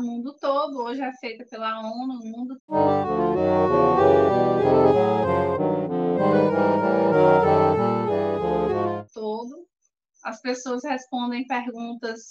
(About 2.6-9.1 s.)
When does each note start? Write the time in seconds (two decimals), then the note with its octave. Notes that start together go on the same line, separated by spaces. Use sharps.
2.71 G2 D3 G3 D#4
2.86 G4
3.02 D2 D3 F3 F#4
3.18 F4
3.33 F#2 D#3 F#3 F#4
3.65 E2 C#3 F3
3.96 F#2 C#3 E3 G4
4.28 E2 B2 G3
4.59 F2 C3 D#3 G3 G#4
4.72 A4
4.83 G#4
4.91 A2 F#3
5.22 F#2 C#3 F3 C5
5.54 G2 D#3 F#3
5.85 F2 D3 F3
6.16 G#2 D#3 G3 C5
6.32 B4
6.48 G#2 E3 G3 A#4
6.79 A2 E3 G3
7.10 F#2 D#3 F#3 A#4
7.42 F#2 D#3 G3 A4
7.74 A#2 G3
8.05 G2 E3 G3 G#4
8.36 D2 D3 F3
8.68 G#2 F3 F#4
8.83 F4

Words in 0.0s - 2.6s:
o mundo todo, hoje é feita pela ONU no mundo